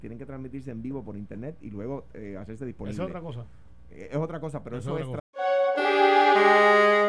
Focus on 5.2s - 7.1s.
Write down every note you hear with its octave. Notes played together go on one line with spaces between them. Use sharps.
C#5 F#5
D4 G4 G#4
G#3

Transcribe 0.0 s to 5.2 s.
tienen que transmitirse en vivo por internet y luego eh, hacerse disponible. Es otra cosa. Eh, es otra cosa, pero Eso eso, es cosa.